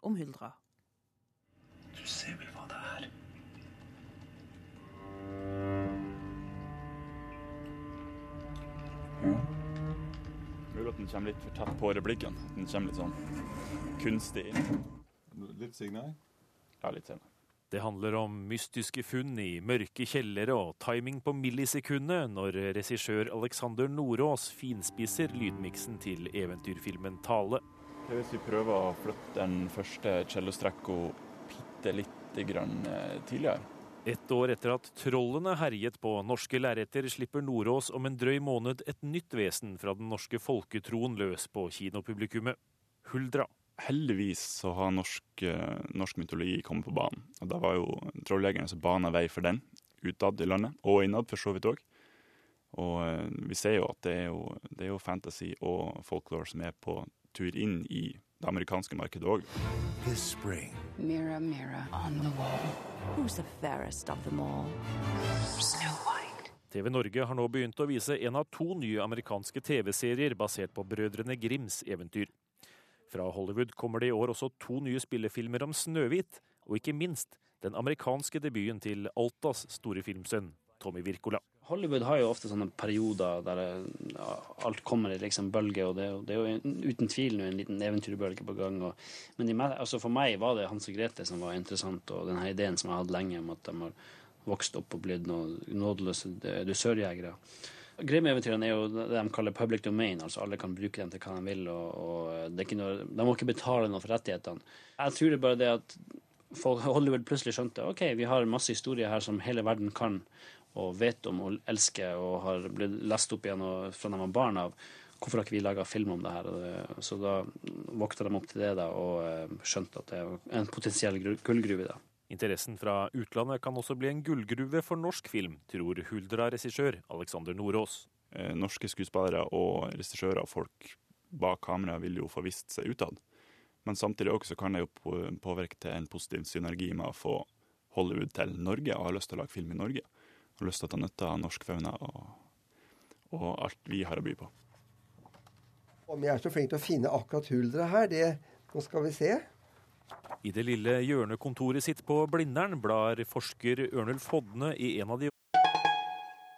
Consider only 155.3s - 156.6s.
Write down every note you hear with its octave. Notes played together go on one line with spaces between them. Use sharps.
F#5
G#5
G#5
G#5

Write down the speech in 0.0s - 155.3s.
om Huldra. Du ser vel hva det er? Mulig at den kommer litt for tett på replikken. Den kommer litt sånn kunstig inn. Litt signal? Ja, litt senere. Det handler om mystiske funn i mørke kjellere og timing på millisekundet når regissør Alexander Nordås finspisser lydmiksen til eventyrfilmen Tale. Hvis vi prøver å flytte den første cellostrekka bitte lite grann eh, tidligere ett år etter at trollene herjet på norske lerreter, slipper Nordås om en drøy måned et nytt vesen fra den norske folketroen løs på kinopublikummet. Huldra. Heldigvis så har norsk, eh, norsk mytologi kommet på banen. Og da var jo trolljegerne som bana vei for den, utad i landet, og innad for så vidt òg. Og eh, vi ser jo at det er jo, det er jo fantasy og folklore som er på tur inn i det amerikanske markedet òg. This spring. Mirror, mirror on the wall. Who's the fairest of them all? Snow White. TV Norge har nå begynt å vise en av to nye amerikanske TV-serier basert på Brødrene Grims eventyr. Fra Hollywood kommer det i år også to nye spillefilmer om Snøhvit, og ikke minst den amerikanske debuten til Altas store filmsønn, Tommy Wirkola. Hollywood har jo ofte sånne perioder der alt kommer i liksom bølger, og det, det, er jo uten tvil en liten eventyrbølge på gang. Og, men de, altså for meg var det Hans og Grete som var interessant, og denne ideen som jeg hadde lenge om at de har vokst opp og blitt noen nådeløse dusørjegere. Grimm-eventyrene er jo det de kaller public domain, altså alle kan bruke dem til hva de vil. og, og noe, De må ikke betale noe for rettighetene. Jeg tror det bare det at Hollywood plutselig skjønte ok, vi har masse historier her som hele verden kan, og vet om og elsker og har blitt lest opp igjen fra de var barn av. Hvorfor har ikke vi laga film om det her? Så da våkna de opp til det da, og eh, skjønte at det er en potensiell gullgruve. da. Interessen fra utlandet kan også bli en gullgruve for norsk film, tror Huldra-regissør Alexander Nordås. Eh, norske skuespillere og regissører og folk bak kamera vil jo få vist seg utad. Men samtidig også kan det jo påvirke til en positiv synergi med å få Hollywood til Norge og ha lyst til å lage film i Norge har lyst til å ta nytte av norsk fauna og, og, alt vi har å by på. Om jeg er så flink til å finne akkurat huldra her, det Nå skal vi se. I det lille hjørnekontoret sitt på Blindern blar forsker Ørnulf Hodne i en av de